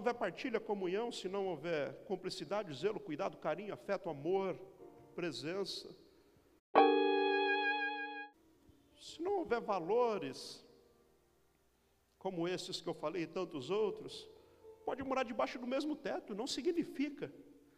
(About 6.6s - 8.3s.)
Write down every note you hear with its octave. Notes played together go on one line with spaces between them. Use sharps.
D4 F#4 G4 A4 A#4 G5 G#5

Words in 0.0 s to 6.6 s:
houver partilha, comunhão, se não houver cumplicidade, zelo, cuidado, carinho, afeto, amor, presença,